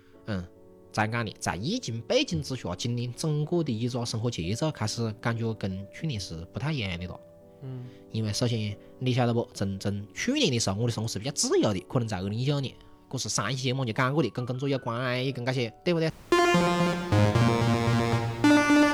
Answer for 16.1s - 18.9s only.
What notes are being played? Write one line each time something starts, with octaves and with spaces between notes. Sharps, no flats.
F4
F3
G#2
A#2
D4